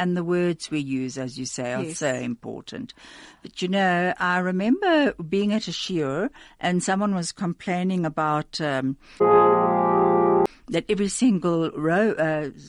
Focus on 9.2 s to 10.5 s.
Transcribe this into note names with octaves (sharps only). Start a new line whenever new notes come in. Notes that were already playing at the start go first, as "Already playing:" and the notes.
Already playing: A#2 F3 G#3 G#4
G4